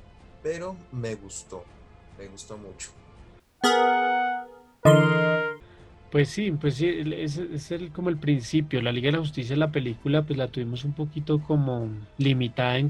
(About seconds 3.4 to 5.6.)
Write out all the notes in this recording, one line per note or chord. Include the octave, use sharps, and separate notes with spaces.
B3 G#4 A#4 F#5
D3 E3 A#4 D#5 C6